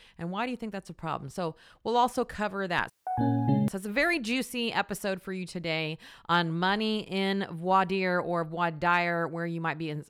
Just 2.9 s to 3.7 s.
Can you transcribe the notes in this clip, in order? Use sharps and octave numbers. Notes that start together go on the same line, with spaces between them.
F#5
A#2 A#3 C#4 G#5
C#3 G#3 C#4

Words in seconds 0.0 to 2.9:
and why do you think that's a problem? So we'll also cover that.